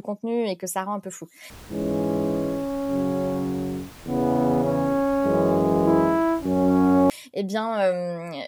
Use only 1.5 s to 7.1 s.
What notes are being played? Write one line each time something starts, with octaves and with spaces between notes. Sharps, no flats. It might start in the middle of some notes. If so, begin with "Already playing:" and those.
G#2 E3 G#3 C#4
F#2 C#3 F#3
E2 C#3 E3 B3
C#4
F#2 E3 G#3
E4
F#2 F#3 C#4